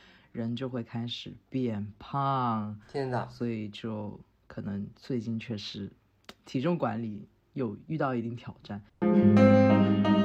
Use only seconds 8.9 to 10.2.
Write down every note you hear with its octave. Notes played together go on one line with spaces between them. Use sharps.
F3 G#3
G3
G#2 G#3
C4
G3 D#4
G3 D#4